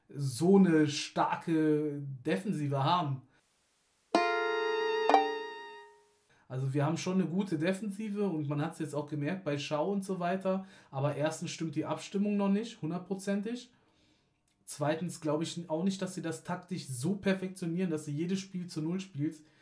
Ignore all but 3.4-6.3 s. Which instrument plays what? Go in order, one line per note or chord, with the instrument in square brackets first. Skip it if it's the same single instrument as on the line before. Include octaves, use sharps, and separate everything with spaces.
[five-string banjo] F4 [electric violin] G#4 A#5 [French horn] A4
[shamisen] D4 G5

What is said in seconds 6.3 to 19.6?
Also wir haben schon eine gute Defensive und man hat es jetzt auch gemerkt bei Schau und so weiter, aber erstens stimmt die Abstimmung noch nicht, hundertprozentig. Zweitens glaube ich auch nicht, dass sie das taktisch so perfektionieren, dass sie jedes Spiel zu Null spielt.